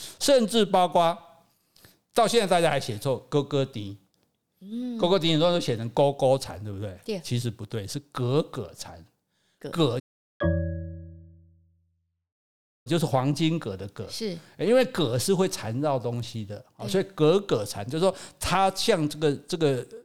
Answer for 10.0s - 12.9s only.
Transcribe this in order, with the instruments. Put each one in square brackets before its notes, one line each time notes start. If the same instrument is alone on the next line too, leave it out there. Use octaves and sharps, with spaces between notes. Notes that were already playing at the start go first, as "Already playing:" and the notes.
[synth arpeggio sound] F2 E3 E4 C#5 D5 G#6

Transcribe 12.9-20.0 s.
就是黄金葛的葛，是，因为葛是会缠绕东西的啊，所以葛葛缠就是说它像这个这个